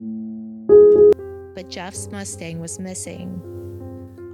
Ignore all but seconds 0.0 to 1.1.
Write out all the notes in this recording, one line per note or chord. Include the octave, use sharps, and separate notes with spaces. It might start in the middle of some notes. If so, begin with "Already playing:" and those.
Already playing: A2
G#4
G#4